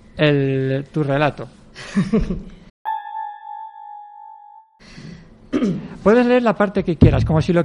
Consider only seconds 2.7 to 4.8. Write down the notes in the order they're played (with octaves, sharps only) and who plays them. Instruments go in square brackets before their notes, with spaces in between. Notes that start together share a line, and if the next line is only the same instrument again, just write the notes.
[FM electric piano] G#5 A5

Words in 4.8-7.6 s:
Puedes leer la parte que quieras, como si lo